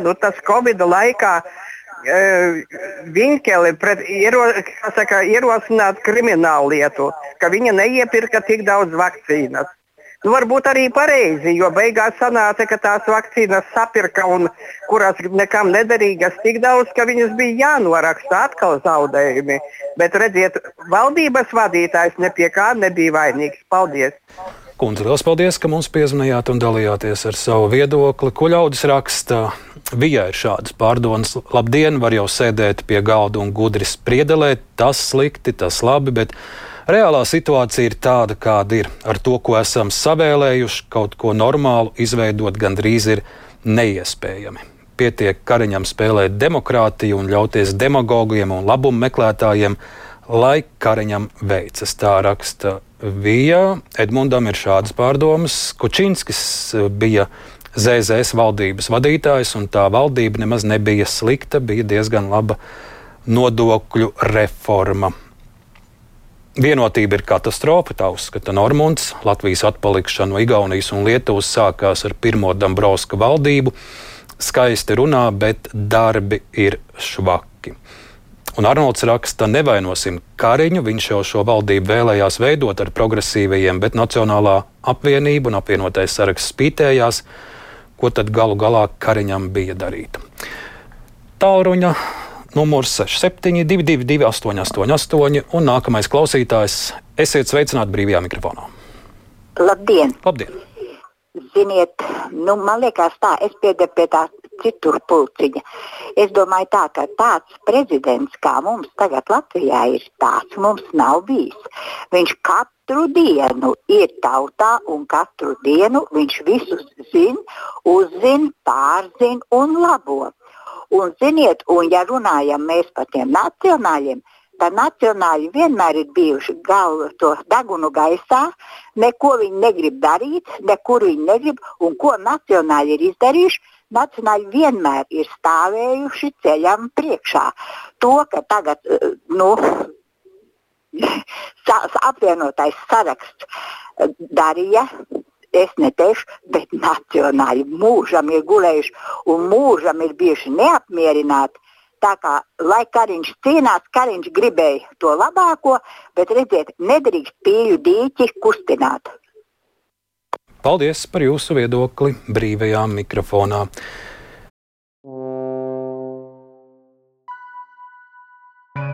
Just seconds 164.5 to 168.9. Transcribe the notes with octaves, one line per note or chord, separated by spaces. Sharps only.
C3
B5 F#6
C#3 D5 B5 F#6 D7 D#7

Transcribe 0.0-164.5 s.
Nu, tas Covid laikā e, Viņķeli pret iero, saka, ierosināt kriminālu lietu, ka viņa neiepirka tik daudz vakcīnas. Nu, varbūt arī pareizi, jo beigās sanāca, ka tās vakcīnas sapirka un kurās nekam nederīgas tik daudz, ka viņas bija jānoraksta atkal zaudējumi. Bet redziet, valdības vadītājs nepie kā nebija vainīgs. Paldies! Kundze, liels paldies, ka mums piezvanījāt un dalījāties ar savu viedokli. Ko ļaudis raksta? Vijā ir šādas pārdomas. Labdien, var jau sēdēt pie galda un gudri spriedelēt. Tas slikti, tas labi, bet Reālā situācija ir tāda, kāda ir. Ar to, ko esam savēlējuši, kaut ko normālu izveidot gandrīz ir neiespējami. Pietiek Kariņam spēlēt demokrātiju un ļauties demagogiem un labumu meklētājiem, lai Kariņam veicas. Tā raksta Vija. Edmundam ir šādas pārdomas. Kučinskis bija ZZS valdības vadītājs, un tā valdība nemaz nebija slikta, bija diezgan laba nodokļu reforma. Vienotība ir katastrofa, tā uzskata Normons. Latvijas atpalikšana no Igaunijas un Lietuvas sākās ar pirmo Dabrovska valdību. Skaisti runā, bet darbi ir švaki. Un Arnolds raksta, nevainosim Kariņu, viņš jau šo valdību vēlējās veidot ar progresīvajiem, bet Nacionālā apvienība un apvienotais saraksts spītējās, ko tad galu galā Kariņam bija darīt. Tālruņa numurs 6722, 888, un nākamais klausītājs. Esiet sveicināti brīvajā mikrofonā. Labdien! Labdien. Ziniet, nu, man liekas, tā, es piedaru pie tā citur pulciņa. Es domāju, tā, ka tāds prezidents kā mums tagad Latvijā ir, tāds mums nav bijis. Viņš katru dienu ir tautā un katru dienu viņš visus zina, uzzina, pārzina un labo. Un, ziniet, un ja runājam mēs par tiem nacionāļiem, tad nacionāļi vienmēr ir bijuši galvu to degunu gaisā, neko viņi negrib darīt, nekur viņi negrib, un ko nacionāļi ir izdarījuši, nacionāļi vienmēr ir stāvējuši ceļam priekšā. To, ka tagad, nu, apvienotais saraksts darīja, es neteikšu, bet nacionāļi mūžam ir gulējuši un mūžam ir bijuši neapmierināti. Tā kā, lai Kariņš cīnās, Kariņš gribēja to labāko, bet redziet, nedrīkst pīļu dīķi kustināt. Paldies par jūsu viedokli brīvajā mikrofonā.